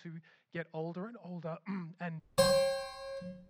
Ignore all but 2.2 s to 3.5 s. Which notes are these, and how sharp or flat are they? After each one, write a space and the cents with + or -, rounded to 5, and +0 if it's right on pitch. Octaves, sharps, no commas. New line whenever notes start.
C#5 -35 G5 +0 C6 +0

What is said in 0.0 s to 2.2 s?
to get older and older and